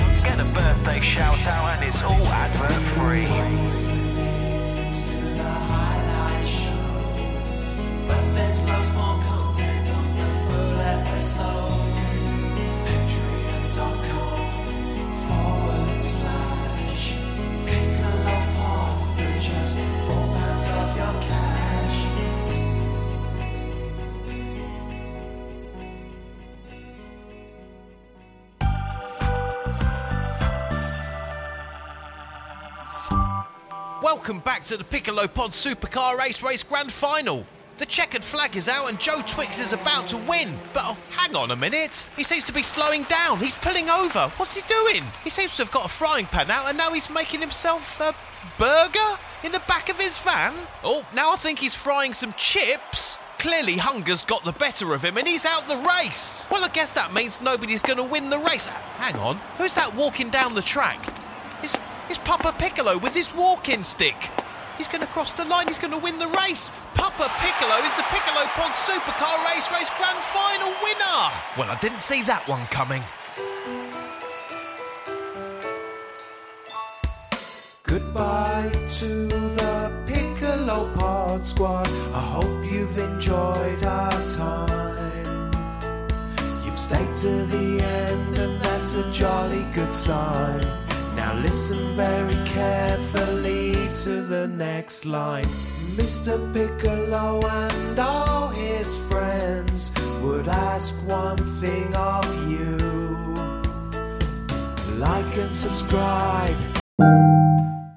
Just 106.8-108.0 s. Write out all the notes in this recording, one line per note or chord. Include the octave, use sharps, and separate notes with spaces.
G2 D#3 F5 G5